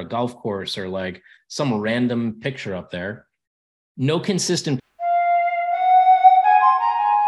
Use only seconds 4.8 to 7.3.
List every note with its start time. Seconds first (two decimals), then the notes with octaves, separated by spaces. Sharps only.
5.00 F5
5.71 F#5
6.43 G#5
6.61 C6
6.79 A#5
6.97 G#5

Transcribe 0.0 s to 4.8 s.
golf course or like some random picture up there. No consistent